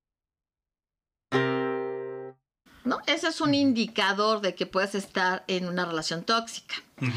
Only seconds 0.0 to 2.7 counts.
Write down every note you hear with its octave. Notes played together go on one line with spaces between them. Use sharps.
C3 C4 G4 A#4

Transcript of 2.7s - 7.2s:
¿No? Ese es un indicador de que puedes estar en una relación tóxica.